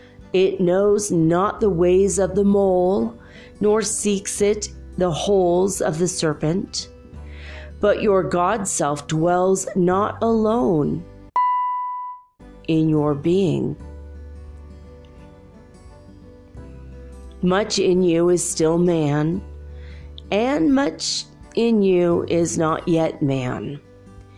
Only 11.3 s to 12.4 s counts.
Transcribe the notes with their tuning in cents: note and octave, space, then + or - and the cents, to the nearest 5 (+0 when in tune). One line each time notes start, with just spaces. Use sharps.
B5 +10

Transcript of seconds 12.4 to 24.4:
in your being. Much in you is still man, and much in you is not yet man,